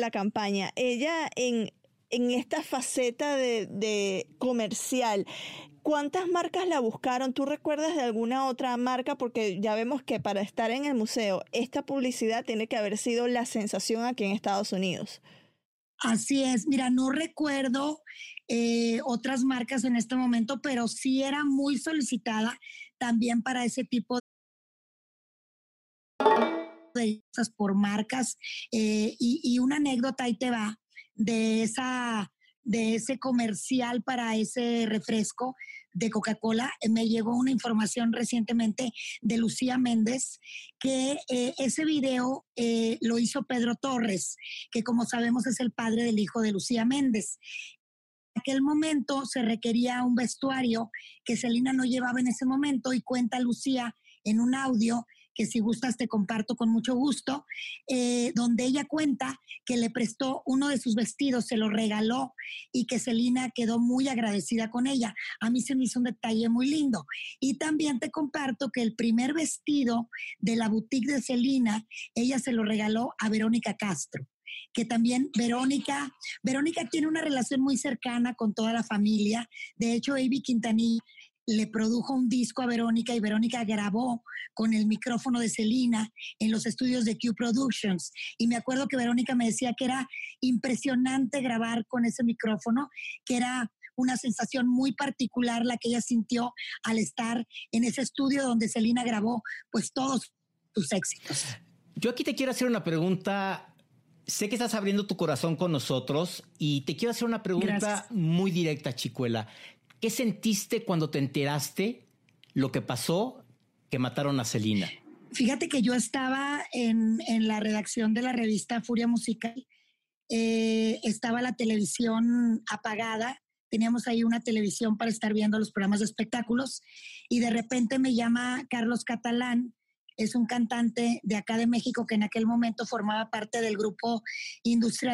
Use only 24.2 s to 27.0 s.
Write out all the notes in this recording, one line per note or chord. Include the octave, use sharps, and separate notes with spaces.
C#4
A4
F#3
A#3
E4